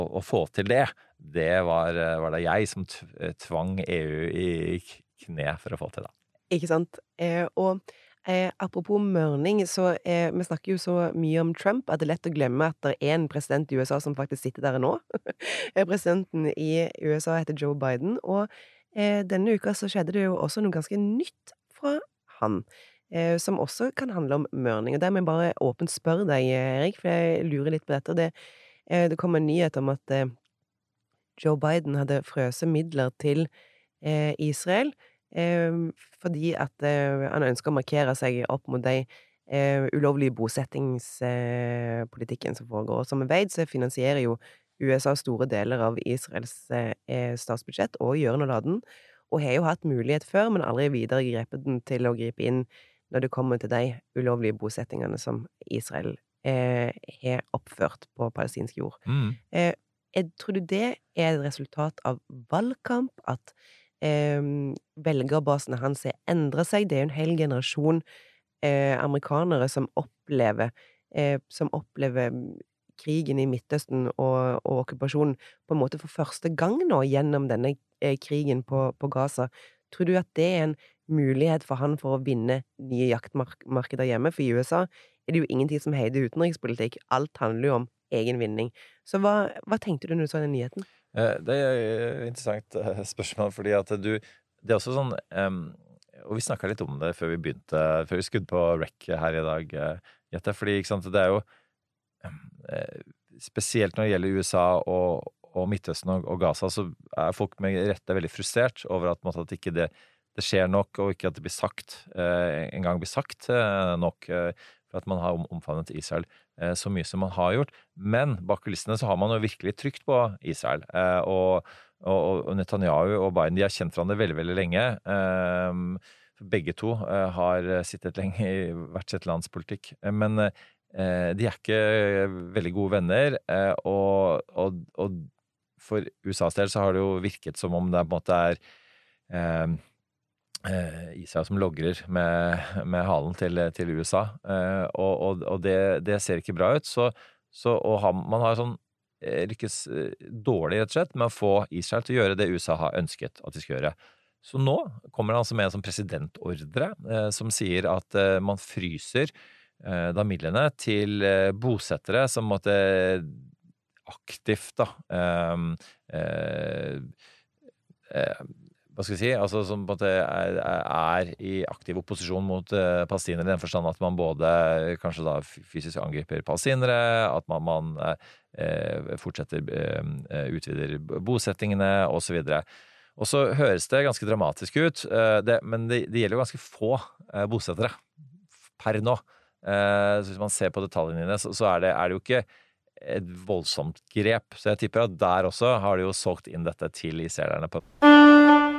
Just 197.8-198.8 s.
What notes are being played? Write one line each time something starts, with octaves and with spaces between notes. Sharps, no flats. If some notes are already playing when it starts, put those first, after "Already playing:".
D4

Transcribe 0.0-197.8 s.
å få til det, det var, eh, var det jeg som eh, tvang EU i kne for å få til, da. Ikke sant? Eh, og eh, apropos mørning, så eh, vi snakker jo så mye om Trump at det er lett å glemme at det er en president i USA som faktisk sitter der nå. Eh, Presidenten i USA heter Joe Biden, og eh, denne uka så skjedde det jo også noe ganske nytt fra han. Eh, som også kan handle om mørning. Og der må jeg bare åpent spørre deg, Erik, for jeg lurer litt på dette. Det, det kom en nyhet om at Joe Biden hadde frøst midler til Israel eh, fordi at eh, han ønsker å markere seg opp mot de eh, ulovlige bosettingspolitikken som foregår. Og som vi vet, så finansierer jo USA store deler av Israels eh, statsbudsjett og gjør noe av den. og har jo hatt mulighet før, men aldri videre grepet den til å gripe inn når det kommer til de ulovlige bosettingene som Israel eh, har oppført på palestinsk jord. Mm. Eh, jeg tror du det er et resultat av valgkamp, at eh, velgerbasene hans har endra seg? Det er jo en hel generasjon eh, amerikanere som opplever eh, Som opplever krigen i Midtøsten og, og, okkupasjonen på en måte for første gang nå gjennom denne eh, krigen på, på, Gaza. Tror du at det er en mulighet for han for å vinne nye jaktmarkeder hjemme? For i USA er det jo ingenting som heter utenrikspolitikk. Alt handler jo om egen vinning. Så hva, hva tenkte du når du så den nyheten? Eh, det er et interessant eh, spørsmål, fordi at du Det er også sånn Og vi snakka litt om det før vi begynte, før vi skudde på rec her i dag, Jette. Fordi sant, det er jo Spesielt når det gjelder USA og, og Midtøsten og, og, Gaza, så er folk med rette veldig frustrert over at, måte, at ikke det, det skjer nok, og ikke at det blir sagt eh, engang blir sagt eh, nok. Eh, for at man har omfavnet Israel eh, så mye som man har gjort. Men bak kulissene så har man jo virkelig trykt på Israel. Eh, og, Netanyahu og Biden de har kjent hverandre veldig, veldig lenge. Eh, begge to har sittet lenge i hvert sitt lands politikk. Men de er ikke veldig gode venner. Og, og, for USAs del så har det jo virket som om det på en måte er Eh, Israel som logrer med, med halen til, til USA. Eh, og, og, og det, det, ser ikke bra ut. Så, så ha, man har sånn eh, lykkes dårlig, rett og slett, med å få Israel til å gjøre det USA har ønsket at de skal gjøre. Så nå kommer det altså med en sånn presidentordre eh, som sier at eh, man fryser eh, da midlene til bosettere som måtte aktivt da hva skal vi si, altså som på en måte er, er i aktiv opposisjon mot uh, palestinere, i den forstand at man både kanskje da fysisk angriper palestinere, at man, man uh, fortsetter uh, utvider bosettingene osv. Og så høres det ganske dramatisk ut, det, men det, det, gjelder jo ganske få bosettere per nå. så hvis man ser på detaljene, så, så er, det, er det jo ikke et voldsomt grep. Så jeg tipper at der også har de jo solgt inn dette til israelerne på